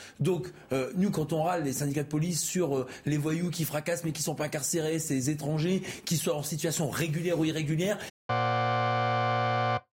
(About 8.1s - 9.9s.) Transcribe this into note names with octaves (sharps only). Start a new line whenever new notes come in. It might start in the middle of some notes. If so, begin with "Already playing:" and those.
A#2 C5 D5 F#5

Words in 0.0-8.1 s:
Donc euh, nous quand on râle les syndicats de police sur euh, les voyous qui fracassent mais qui sont pas incarcérés, ces étrangers qui soient en situation régulière ou irrégulière,